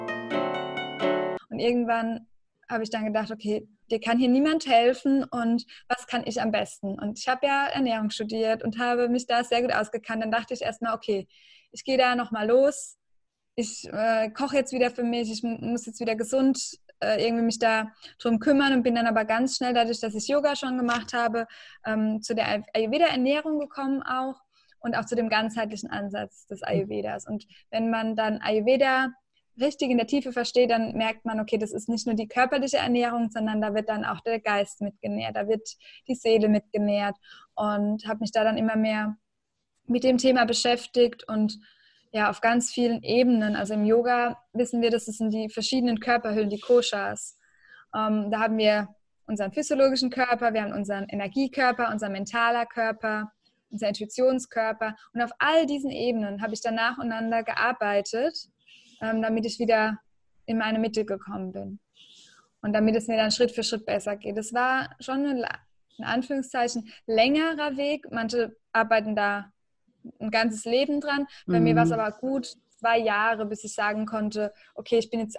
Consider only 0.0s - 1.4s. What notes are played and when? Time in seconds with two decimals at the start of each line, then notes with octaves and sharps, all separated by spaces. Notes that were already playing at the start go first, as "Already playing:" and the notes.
Already playing: A#2 A3 C5
0.08 D#5
0.30 D3 F#3 A3 C4 F#5
0.54 F#5
0.77 F#5
0.99 D3 F#3 A3 C4 F#5